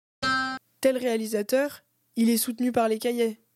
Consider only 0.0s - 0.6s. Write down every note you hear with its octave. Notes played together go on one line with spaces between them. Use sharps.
C4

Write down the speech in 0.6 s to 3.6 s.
tel réalisateur, il est soutenu par les cahiers.